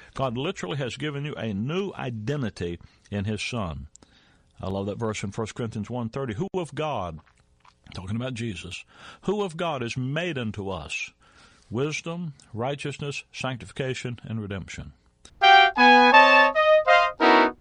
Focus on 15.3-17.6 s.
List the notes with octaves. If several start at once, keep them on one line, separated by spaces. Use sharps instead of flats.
F#4 G4 F5 G5
B3 G#5
C4 C#5 D#5 A5
D#5
C5 D#5 F5
B3 C#4 D#4 E4 F#4 A#4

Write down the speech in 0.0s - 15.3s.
God literally has given you a new identity in his Son. I love that verse in 1 Corinthians 1.30. Who of God, talking about Jesus, who of God is made unto us wisdom, righteousness, sanctification, and redemption?